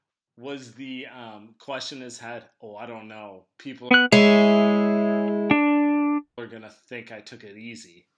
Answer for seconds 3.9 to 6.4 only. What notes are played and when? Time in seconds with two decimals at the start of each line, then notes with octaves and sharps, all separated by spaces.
3.91 B3 F#6
4.12 G#3 E4 G#4 C#5 E5
5.51 D4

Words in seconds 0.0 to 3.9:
was the um, question in his head. Oh, I don't know. People